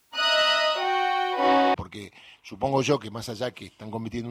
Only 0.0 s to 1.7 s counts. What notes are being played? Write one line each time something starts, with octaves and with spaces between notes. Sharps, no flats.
D#5 E5 A#5 D#6 F#6
F#4 G5
C#4 D#4 F#4 B4